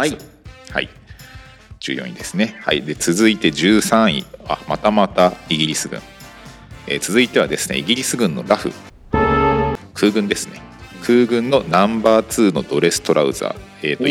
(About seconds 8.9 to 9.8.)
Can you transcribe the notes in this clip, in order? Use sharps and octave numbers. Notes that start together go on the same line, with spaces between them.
C#2 A#3 C#4 G#4 A4 A5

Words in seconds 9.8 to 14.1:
空軍ですね。空軍のナンバー2のドレストラウザー、えーとおー。